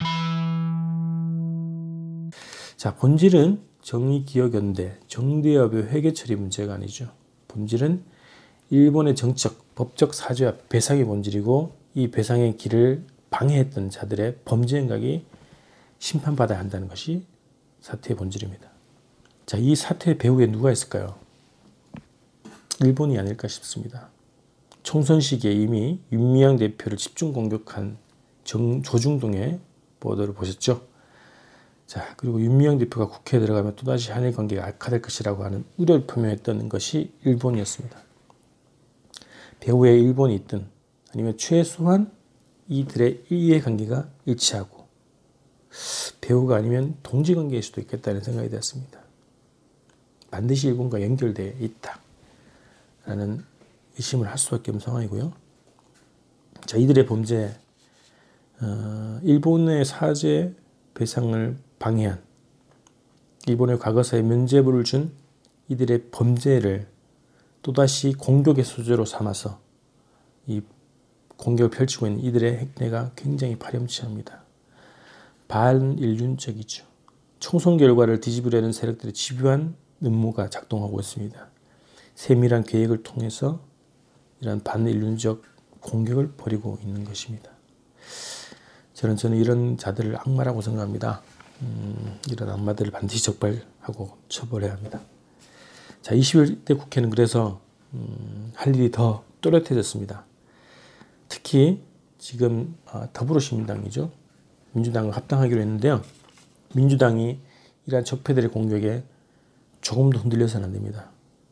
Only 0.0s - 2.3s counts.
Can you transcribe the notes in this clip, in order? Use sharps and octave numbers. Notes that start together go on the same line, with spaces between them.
E3 B5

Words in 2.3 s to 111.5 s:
자, 본질은 정의기억연대, 정대협의 회계 처리 문제가 아니죠. 본질은 일본의 정책, 법적 사죄와 배상의 본질이고 이 배상의 길을 방해했던 자들의 범죄 행각이 심판받아야 한다는 것이 사태의 본질입니다. 자, 이 사태의 배후에 누가 있을까요? 일본이 아닐까 싶습니다. 총선 시기에 이미 윤미향 대표를 집중 공격한 정, 조중동의 보도를 보셨죠? 자, 그리고 윤미향 대표가 국회에 들어가면 또다시 한일 관계가 악화될 것이라고 하는 우려를 표명했던 것이 일본이었습니다. 배후에 일본이 있든 아니면 최소한 이들의 이해관계가 일치하고 배우가 아니면 동지관계일 수도 있겠다는 생각이 되었습니다. 반드시 일본과 연결되어 있다라는 의심을 할 수밖에 없는 상황이고요. 자, 이들의 범죄, 어, 일본의 사죄 배상을 방해한 일본의 과거사에 면죄부를 준 이들의 범죄를 또다시 공격의 소재로 삼아서 이 공격을 펼치고 있는 이들의 행태가 굉장히 파렴치합니다. 반인륜적이죠. 총선 결과를 뒤집으려는 세력들의 집요한 음모가 작동하고 있습니다. 세밀한 계획을 통해서 이런 반인륜적 공격을 벌이고 있는 것입니다. 저는 저는 이런 자들을 악마라고 생각합니다. 음, 이런 악마들을 반드시 적발하고 처벌해야 합니다. 자, 21대 국회는 그래서 음, 할 일이 더 또렷해졌습니다. 특히 지금 아, 더불어시민당이죠. 민주당과 합당하기로 했는데요. 민주당이 이러한 적폐들의 공격에 조금도 흔들려서는 안 됩니다.